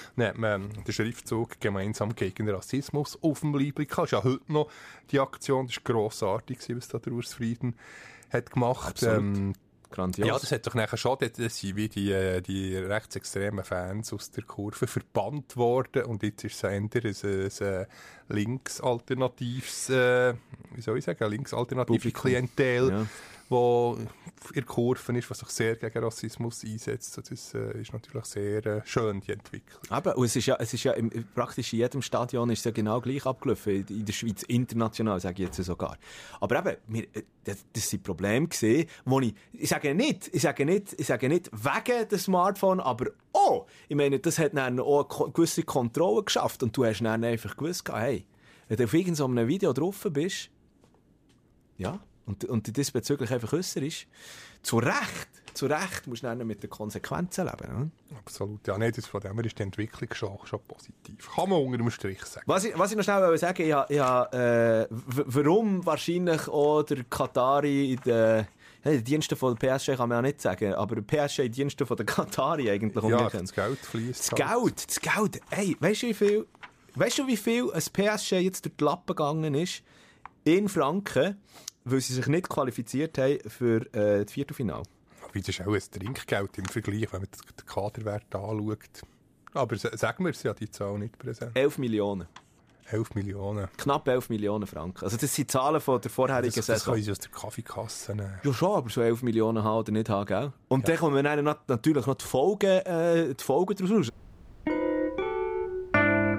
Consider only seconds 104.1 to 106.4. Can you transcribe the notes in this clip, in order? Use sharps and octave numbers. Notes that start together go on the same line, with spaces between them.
D#4 F4 B4 C5
F#4 G4 A4
G#2 D4 E4 C5 E5 A5